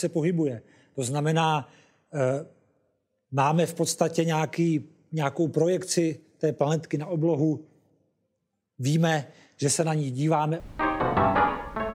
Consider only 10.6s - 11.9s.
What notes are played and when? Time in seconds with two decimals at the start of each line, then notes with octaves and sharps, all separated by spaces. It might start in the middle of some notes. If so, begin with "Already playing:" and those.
10.79 D#4 G4 C5 C#5
11.00 B2 D3 F3 F#4 F#5
11.17 G2 F#3 G3 C#4 E5 A5
11.35 C#4 D4 G#4 A#4 B4 D5
11.48 C#5
11.76 A3 C#5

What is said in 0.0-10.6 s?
se pohybuje. To znamená, eh, máme v podstatě nějaký, nějakou projekci té planetky na oblohu, víme, že se na ní díváme